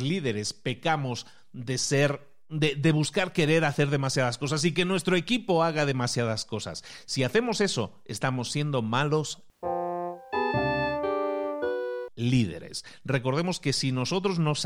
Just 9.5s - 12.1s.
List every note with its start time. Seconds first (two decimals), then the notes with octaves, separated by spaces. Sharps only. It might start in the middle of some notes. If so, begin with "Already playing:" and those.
9.63 F3 B4 C5 G5
10.33 B3 G4 G#4 A5 B5
10.54 C#2 C3 D4 F5
11.03 G4 G#4
11.62 F#4 B4